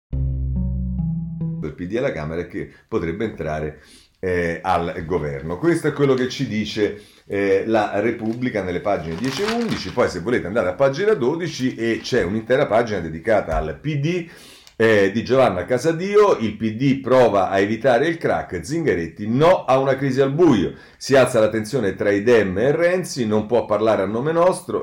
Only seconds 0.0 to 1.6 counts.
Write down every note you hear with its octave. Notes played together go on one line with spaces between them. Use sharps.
C2
F#3
E3
E3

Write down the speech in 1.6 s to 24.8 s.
del PD alla Camera e che potrebbe entrare eh, al governo. Questo è quello che ci dice eh, la Repubblica nelle pagine 10 e 11, poi se volete andare a pagina 12 e c'è un'intera pagina dedicata al PD eh, di Giovanna Casadio, il PD prova a evitare il crack, Zingaretti no a una crisi al buio, si alza la tensione tra i Dem e Renzi, non può parlare a nome nostro,